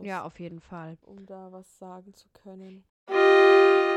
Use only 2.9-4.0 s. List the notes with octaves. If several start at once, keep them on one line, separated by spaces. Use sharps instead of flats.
F4 G4 D#5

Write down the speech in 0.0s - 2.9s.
Ja, auf jeden Fall. Um da was sagen zu können.